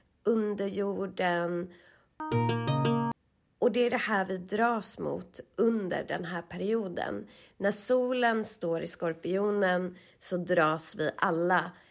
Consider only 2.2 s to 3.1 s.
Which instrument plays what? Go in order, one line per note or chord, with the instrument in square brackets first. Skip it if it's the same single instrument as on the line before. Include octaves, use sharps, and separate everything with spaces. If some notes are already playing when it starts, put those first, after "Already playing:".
Already playing: [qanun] D#4
[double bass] A#2 [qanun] A#4
[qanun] A#3
[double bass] C#3 [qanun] D#5
[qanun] A#3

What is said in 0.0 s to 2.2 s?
underjorden